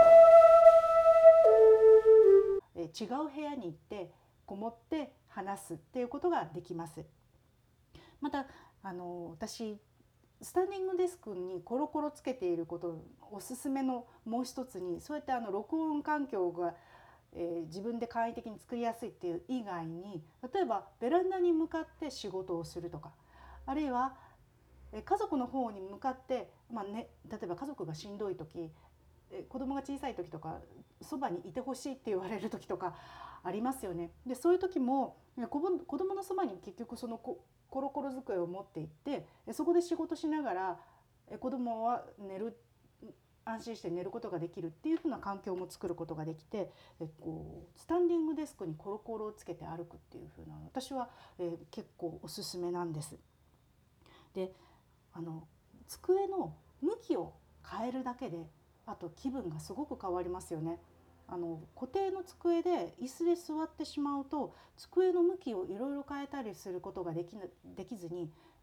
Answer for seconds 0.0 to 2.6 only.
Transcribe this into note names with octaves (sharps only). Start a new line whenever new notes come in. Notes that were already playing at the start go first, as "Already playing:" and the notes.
Already playing: E5
E5
A4
G4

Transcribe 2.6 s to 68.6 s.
え違う部屋に行ってこもって話すっていうことができます。またあの私スタンディングデスクにコロコロつけていることおすすめのもう一つにそうやってあの録音環境が、えー自分で簡易的に作りやすいっていう以外に例えばベランダに向かって仕事をするとかあるいは家族の方に向かって、まあね、例えば家族がしんどい時子供が小さい時とかそばにいてほしいって言われる時とかありますよね。でそういう時も子ぼ子供のそばに結局そのココロコロ机を持って行ってえそこで仕事しながらえ子供は寝る安心して寝ることができるっていうふうな環境も作ることができてえこうスタンディングデスクにコロコロをつけて歩くっていうふうな私は、え結構おすすめなんです。であの机の向きを変えるだけであと気分がすごく変わりますよね。あの固定の机で椅子で座ってしまうと机の向きをいろいろ変えたりすることができできずに